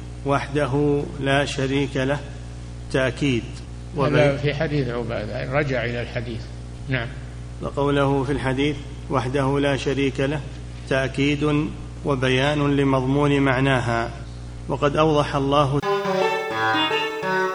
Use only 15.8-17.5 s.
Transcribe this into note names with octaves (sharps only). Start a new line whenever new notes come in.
G3
F#3
A4
A2
D#4
A4
F#3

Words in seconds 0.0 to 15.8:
وحده لا شريك له تأكيد. هذا في حديث عبادة رجع إلى الحديث. نعم. وقوله في الحديث وحده لا شريك له تأكيد وبيان لمضمون معناها. وقد أوضح الله